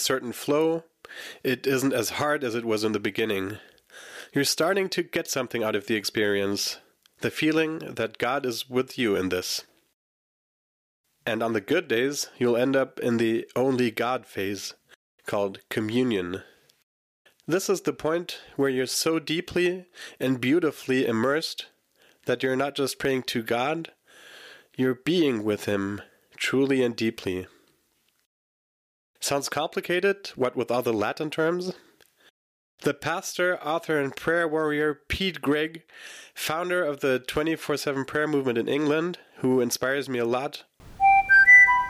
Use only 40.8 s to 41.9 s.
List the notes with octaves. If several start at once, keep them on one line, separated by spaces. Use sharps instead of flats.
G5
G6
B6
B5